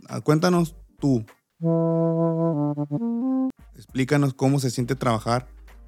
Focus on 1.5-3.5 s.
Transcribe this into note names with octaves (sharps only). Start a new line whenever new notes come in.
E3
D3
D3
D3
A#3
C4